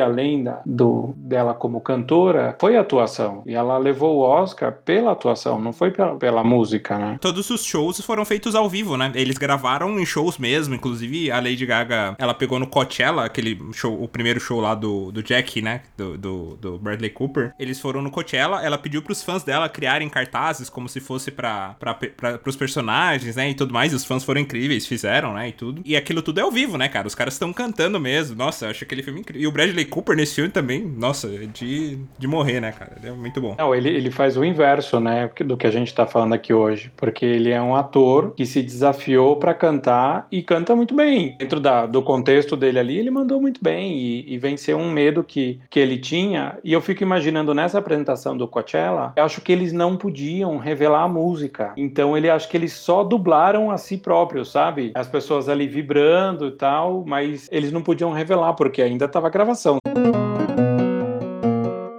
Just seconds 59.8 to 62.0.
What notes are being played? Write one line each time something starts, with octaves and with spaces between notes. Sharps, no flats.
C#4
B3
A#3
B2 G#3
F#3 D#4
C#4
B2 B3
F#3
A#2
F#3
A#2 A#3
F#3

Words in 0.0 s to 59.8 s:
além da, do, dela como cantora, foi a atuação. E ela levou o Oscar pela atuação, não foi pela, pela música, né? Todos os shows foram feitos ao vivo, né? Eles gravaram em shows mesmo, inclusive a Lady Gaga, ela pegou no Coachella, aquele show, o primeiro show lá do, do Jack né? Do, do, do, Bradley Cooper. Eles foram no Coachella, ela pediu pros fãs dela criarem cartazes como se fosse pra, pra, pra, pros personagens, né? E tudo mais. E os fãs foram incríveis, fizeram, né? E tudo. E aquilo tudo é ao vivo, né, cara? Os caras estão cantando mesmo. Nossa, eu acho aquele filme incrível. E o Bradley Cooper nesse filme também, nossa, é de, de morrer, né, cara? Ele é muito bom. Não, ele, ele faz o inverso, né? Do que a gente tá falando aqui hoje. Porque ele é um ator que se desafiou para cantar e canta muito bem. Dentro da, do contexto dele ali, ele mandou muito bem e, e venceu um medo que que, ele tinha, e eu fico imaginando nessa apresentação do Coachella, eu acho que eles não podiam revelar a música. Então ele acho que eles só dublaram a si próprios, sabe? As pessoas ali vibrando e tal, mas eles não podiam revelar, porque ainda estava gravação,